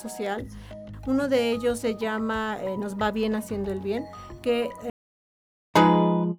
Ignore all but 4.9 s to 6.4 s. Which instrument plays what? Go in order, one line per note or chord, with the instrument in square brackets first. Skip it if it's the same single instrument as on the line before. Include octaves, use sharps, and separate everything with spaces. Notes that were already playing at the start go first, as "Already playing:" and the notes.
[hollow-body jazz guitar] F3 G#3 [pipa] D#4 G#4 B4